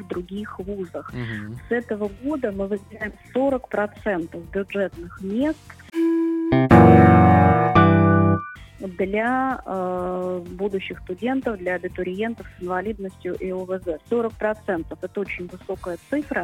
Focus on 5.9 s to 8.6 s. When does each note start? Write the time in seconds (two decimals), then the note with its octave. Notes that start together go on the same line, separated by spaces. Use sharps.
5.94 E4
6.52 C3
6.71 F#2 A#2 E3 F#5
7.75 G2 E3 D6 F#6